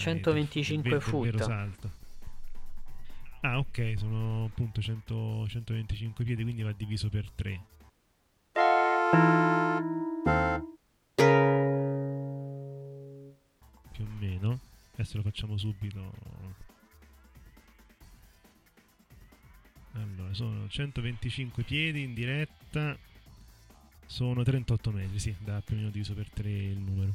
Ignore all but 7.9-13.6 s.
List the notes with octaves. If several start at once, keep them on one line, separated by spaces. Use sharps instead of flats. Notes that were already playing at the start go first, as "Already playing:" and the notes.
F4 A4 D#5 F5 F#5
E3 D#4 E4
D#2 C4 A4 F5
C#3 A#4 B4